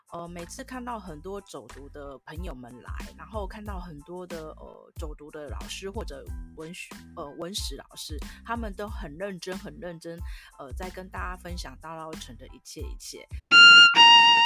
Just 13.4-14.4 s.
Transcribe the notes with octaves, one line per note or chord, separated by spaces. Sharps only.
F6
A#5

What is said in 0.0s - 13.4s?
呃，每次看到很多走读的朋友们来，然后看到很多的呃走读的老师或者文学呃文史老师，他们都很认真很认真，呃，在跟大家分享大稻城的一切一切，